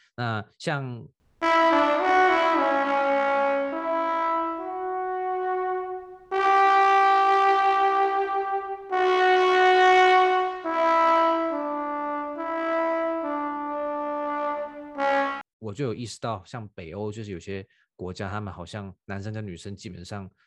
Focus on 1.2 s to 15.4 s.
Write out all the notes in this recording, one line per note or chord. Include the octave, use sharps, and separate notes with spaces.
E4
D4
F#4
E4
C#4
C#4
E4
F#4
G4
F#4
E4
D4
E4
D4
C#4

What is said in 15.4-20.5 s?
我就有意识到，像北欧就是有些。国家他们好像男生跟女生基本上